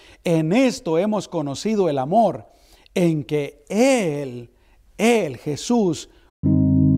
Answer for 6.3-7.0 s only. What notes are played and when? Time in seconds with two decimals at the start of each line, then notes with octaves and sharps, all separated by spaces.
6.43 F#2 D3 G3 C4 D#4
6.81 D3